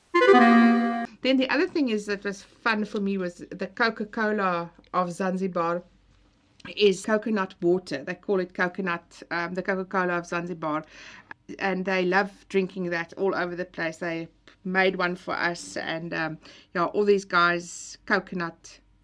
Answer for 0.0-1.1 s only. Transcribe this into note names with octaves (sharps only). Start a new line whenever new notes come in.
F4
B4
G4
B3
A#3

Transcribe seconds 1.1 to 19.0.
then the other thing is that was fun for me was the Coca Cola of Zanzibar is coconut water. They call it coconut, um, the Coca Cola of Zanzibar. And they love drinking that all over the place. They made one for us, and um, yeah, all these guys, coconut